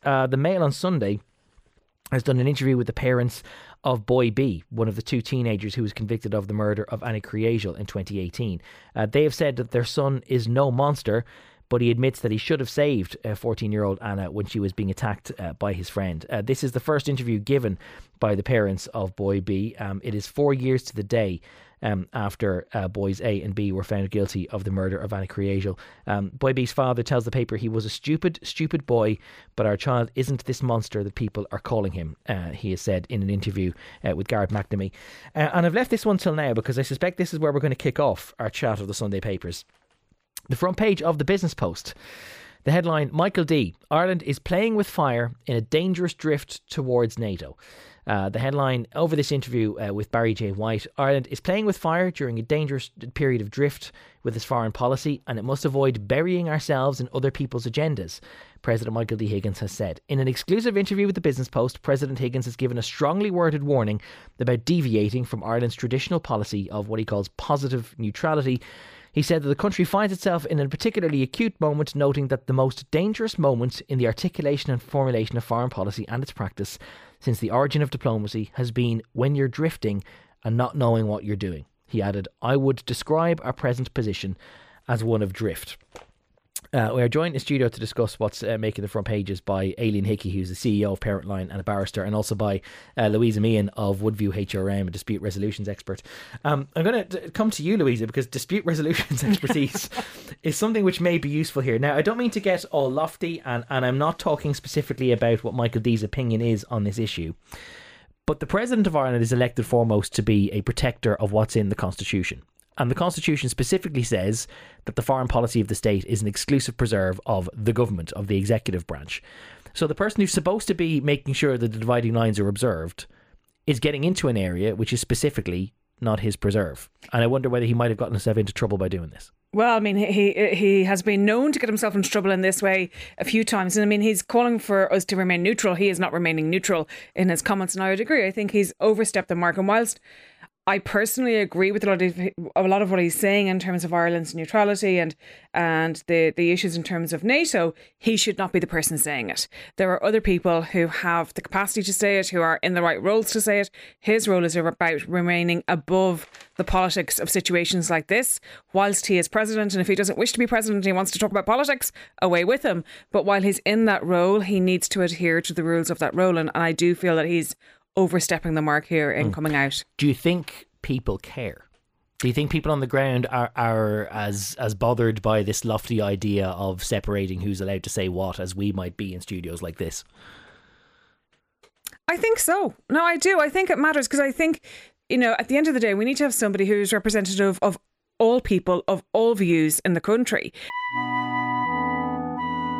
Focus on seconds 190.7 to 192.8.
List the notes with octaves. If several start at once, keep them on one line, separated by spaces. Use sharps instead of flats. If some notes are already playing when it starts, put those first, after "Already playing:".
Already playing: B5
B2 B3 D4
F2 E3 B3 D4
F2 E3 B3 D4 B5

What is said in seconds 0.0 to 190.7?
Uh, the Mail on Sunday has done an interview with the parents of Boy B, one of the two teenagers who was convicted of the murder of Ana Kriegel in 2018. Uh, they have said that their son is no monster, but he admits that he should have saved 14 year old Ana when she was being attacked uh, by his friend. Uh, this is the first interview given by the parents of Boy B. Um, it is four years to the day. Um, after uh, boys A and B were found guilty of the murder of Ana Kriegel. Um, boy B's father tells the paper he was a stupid, stupid boy, but our child isn't this monster that people are calling him, uh, he has said in an interview uh, with Garrett McNamee. Uh, and I've left this one till now because I suspect this is where we're going to kick off our chat of the Sunday papers. The front page of the Business Post. The headline Michael D. Ireland is playing with fire in a dangerous drift towards NATO. Uh, the headline over this interview uh, with Barry J. Whyte Ireland is playing with fire during a dangerous period of drift with its foreign policy, and it must avoid burying ourselves in other people's agendas, President Michael D. Higgins has said. In an exclusive interview with the Business Post, President Higgins has given a strongly worded warning about deviating from Ireland's traditional policy of what he calls positive neutrality. He said that the country finds itself in a particularly acute moment, noting that the most dangerous moment in the articulation and formulation of foreign policy and its practice since the origin of diplomacy has been when you're drifting and not knowing what you're doing. He added, I would describe our present position as one of drift. Uh, we are joined in the studio to discuss what's uh, making the front pages by Aileen Hickie, who's the CEO of Parentline and a barrister, and also by uh, Louisa Meehan of Woodview HRM, a dispute resolutions expert. Um, I'm going to come to you, Louisa, because dispute resolutions expertise is something which may be useful here. Now, I don't mean to get all lofty, and, and I'm not talking specifically about what Michael D's opinion is on this issue. But the President of Ireland is elected foremost to be a protector of what's in the Constitution. And the Constitution specifically says that the foreign policy of the state is an exclusive preserve of the government, of the executive branch. So the person who's supposed to be making sure that the dividing lines are observed is getting into an area which is specifically not his preserve. And I wonder whether he might have gotten himself into trouble by doing this. Well, I mean, he he has been known to get himself into trouble in this way a few times, and I mean, he's calling for us to remain neutral. He is not remaining neutral in his comments, and I would agree. I think he's overstepped the mark, and whilst I personally agree with a lot of a lot of what he's saying in terms of Ireland's neutrality and and the the issues in terms of NATO. He should not be the person saying it. There are other people who have the capacity to say it, who are in the right roles to say it. His role is about remaining above the politics of situations like this, whilst he is president. And if he doesn't wish to be president and he wants to talk about politics, away with him. But while he's in that role, he needs to adhere to the rules of that role. And, and I do feel that he's overstepping the mark here in mm. coming out. Do you think people care? Do you think people on the ground are, are as as bothered by this lofty idea of separating who's allowed to say what as we might be in studios like this? I think so. No, I do. I think it matters because I think, you know, at the end of the day, we need to have somebody who's representative of all people, of all views in the country.